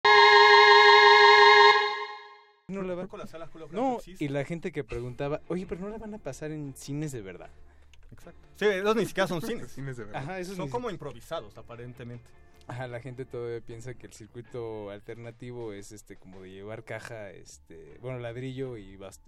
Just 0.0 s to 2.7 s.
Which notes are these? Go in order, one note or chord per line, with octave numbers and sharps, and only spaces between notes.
G#4 A#5 C6